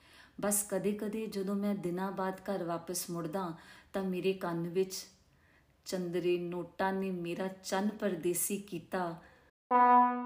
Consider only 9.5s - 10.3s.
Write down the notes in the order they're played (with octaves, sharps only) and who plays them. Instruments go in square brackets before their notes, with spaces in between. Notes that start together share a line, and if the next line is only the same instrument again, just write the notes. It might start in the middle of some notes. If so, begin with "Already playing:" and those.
[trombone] B3